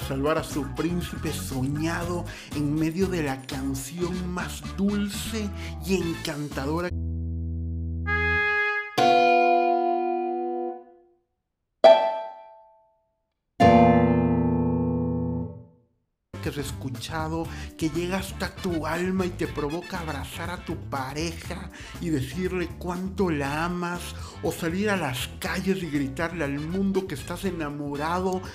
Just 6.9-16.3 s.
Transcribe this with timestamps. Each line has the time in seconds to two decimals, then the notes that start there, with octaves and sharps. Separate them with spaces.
6.91 E2
8.08 G#4
8.98 B3 F4
11.84 E5 G5 A5
13.60 E2 A#2 A3 F4 D5 F5